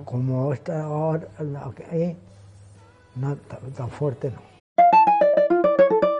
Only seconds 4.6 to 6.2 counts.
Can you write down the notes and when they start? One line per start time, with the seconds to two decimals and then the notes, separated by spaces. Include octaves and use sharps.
4.78 F5
4.93 A5
5.07 G#5
5.21 D5
5.37 D5
5.50 F4
5.64 D5
5.79 C#5
5.90 A4
6.02 D5